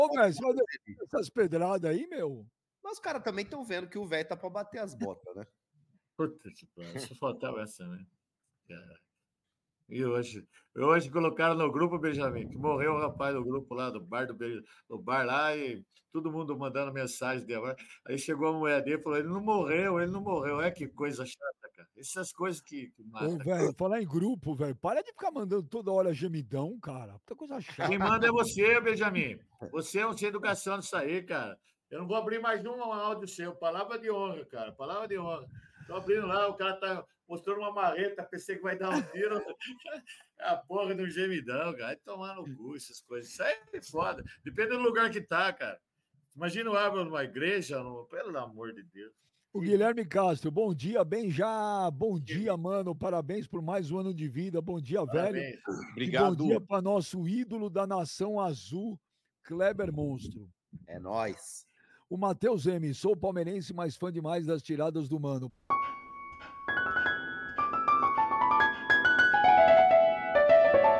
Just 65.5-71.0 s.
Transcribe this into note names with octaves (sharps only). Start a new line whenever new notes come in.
C#6
G#6
F#6
E6
F#6
G#6
D6
E6
D6
C#6
A5
C#6
B5
D6
G#6
G#6
F#6
F#6
G#5
F#5
G#5
E5
E5
F#5
E5
D5
E5
D5
C#5
A5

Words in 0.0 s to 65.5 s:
ô, velho, nele. essas pedradas aí, meu. Mas os caras também estão vendo que o velho tá para bater as botas, né? Puta que pariu, essa, né? Cara. E hoje? Hoje colocaram no grupo, Benjamin, que morreu o rapaz do grupo lá, do bar do, do bar lá, e todo mundo mandando mensagem dele. Aí chegou a mulher dele e falou: ele não morreu, ele não morreu. É que coisa chata, cara. Essas coisas que, que Ô, velho, falar em grupo, velho. Para de ficar mandando toda hora gemidão, cara. Puta coisa chata. Quem manda é você, Benjamin. Você é um sem educação nisso aí, cara. Eu não vou abrir mais um áudio seu. Palavra de honra, cara. Palavra de honra. Tô abrindo lá, o cara tá mostrando uma marreta, pensei que vai dar um tiro. É a porra de um gemidão, cara. Vai tomar no cu essas coisas. Isso aí é foda. Depende do lugar que tá, cara. Imagina o abro numa igreja, no... pelo amor de Deus. O Guilherme Castro, bom dia, bem já. Bom dia, mano. Parabéns por mais um ano de vida. Bom dia, velho. Parabéns. E Obrigado. bom dia para nosso ídolo da nação azul, Kleber Monstro. É nós. O Matheus M, sou palmeirense, mas fã demais das tiradas do Mano.